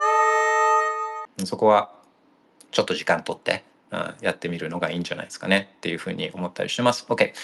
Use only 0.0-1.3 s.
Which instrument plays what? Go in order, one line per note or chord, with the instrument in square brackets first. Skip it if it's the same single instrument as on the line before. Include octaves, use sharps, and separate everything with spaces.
[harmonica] A4 D#5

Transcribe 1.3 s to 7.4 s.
そこはちょっと時間取ってやってみるのがいいんじゃないですかねっていうふうに思ったりしてます。OK。